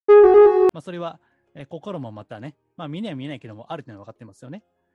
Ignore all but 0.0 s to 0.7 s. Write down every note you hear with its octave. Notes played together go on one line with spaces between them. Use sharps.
G#4
F#4
G#4
F#4